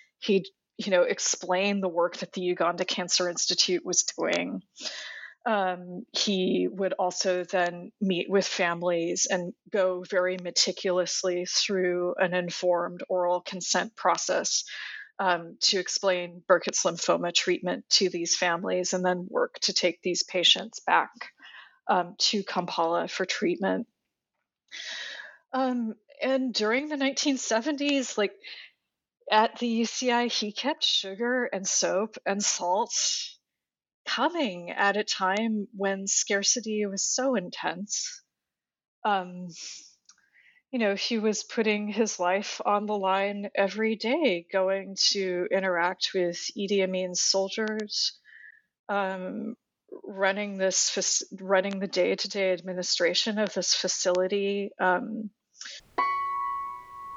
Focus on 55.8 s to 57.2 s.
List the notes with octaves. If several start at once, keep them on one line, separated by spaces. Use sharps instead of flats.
B5 C#6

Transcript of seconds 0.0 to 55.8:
He'd you know, explain the work that the Uganda Cancer Institute was doing. Um, he would also then meet with families and go very meticulously through an informed oral consent process um, to explain Burkitt's lymphoma treatment to these families and then work to take these patients back um, to Kampala for treatment. Um, and during the 1970s, like at the UCI, he kept sugar and soap and salt coming at a time when scarcity was so intense. Um, you know, he was putting his life on the line every day, going to interact with Idi Amin's soldiers, um, running this, running the day-to-day administration of this facility um,